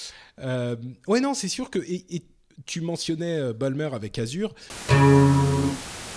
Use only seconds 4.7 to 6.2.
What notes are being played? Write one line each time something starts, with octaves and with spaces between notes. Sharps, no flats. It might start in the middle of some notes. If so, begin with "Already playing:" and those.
F2 C#3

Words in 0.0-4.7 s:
Euh, ouais, non, c'est sûr que. Et, tu mentionnais euh, Balmer avec Azure.